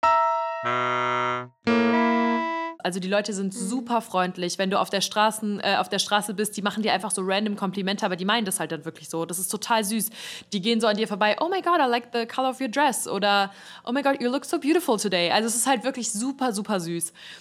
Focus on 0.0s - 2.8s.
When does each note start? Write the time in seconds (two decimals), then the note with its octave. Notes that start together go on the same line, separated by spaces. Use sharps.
0.03 E5 A#5 E6
0.65 B2
1.67 A2 A#3
1.93 E4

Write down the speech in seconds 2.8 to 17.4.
Also die Leute sind mhm. super freundlich. Wenn du auf der, Straßen, äh, auf der Straße bist, die machen dir einfach so random Komplimente, aber die meinen das halt dann wirklich so. Das ist total süß. Die gehen so an dir vorbei, oh my God, I like the color of your dress. Oder oh my God, you look so beautiful today. Also es ist halt wirklich super, super süß.